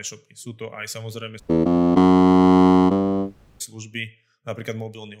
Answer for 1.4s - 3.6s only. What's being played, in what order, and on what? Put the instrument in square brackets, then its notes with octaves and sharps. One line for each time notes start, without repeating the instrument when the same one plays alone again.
[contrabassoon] E2
F2
F#2
G2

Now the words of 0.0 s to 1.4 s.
e-shopy, sú to aj samozrejme